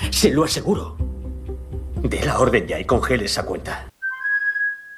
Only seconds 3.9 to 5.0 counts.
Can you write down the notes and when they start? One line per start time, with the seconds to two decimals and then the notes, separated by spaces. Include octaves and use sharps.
4.02 G6
4.11 C6
4.20 G#6